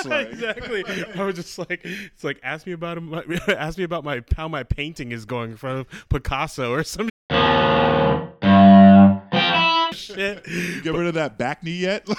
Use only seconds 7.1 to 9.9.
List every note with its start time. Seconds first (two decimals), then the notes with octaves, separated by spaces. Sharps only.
7.31 D#2 F3
8.43 G2
9.33 F3 G5
9.54 E4